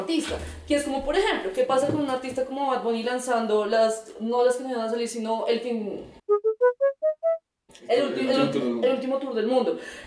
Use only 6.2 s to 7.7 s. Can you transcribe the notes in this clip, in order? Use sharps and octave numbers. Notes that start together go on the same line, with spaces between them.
G#4
A4
B4
C#5
D#5
E5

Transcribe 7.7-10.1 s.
el, El el el último tour del mundo.